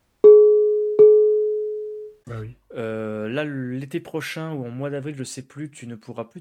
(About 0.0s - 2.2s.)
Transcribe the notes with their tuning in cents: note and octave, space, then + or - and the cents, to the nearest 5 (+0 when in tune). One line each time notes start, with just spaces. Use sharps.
G#4 +25
G#4 +40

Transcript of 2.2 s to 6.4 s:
Bah oui. Euh, là, l'été prochain ou en mois d'avril, je sais plus, tu ne pourras plus